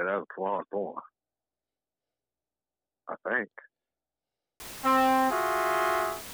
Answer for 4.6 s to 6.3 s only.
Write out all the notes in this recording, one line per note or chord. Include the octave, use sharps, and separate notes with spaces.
C4
F4 F#4 G#4 E5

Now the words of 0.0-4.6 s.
That was was born. I think.